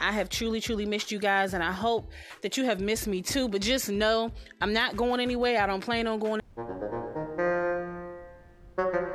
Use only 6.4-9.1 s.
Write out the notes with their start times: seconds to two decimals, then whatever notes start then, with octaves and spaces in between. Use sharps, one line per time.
6.57 A#2
6.68 F#2
6.81 G#2
6.92 A#2
7.15 D#3
7.38 F3
8.78 F#3
8.93 F3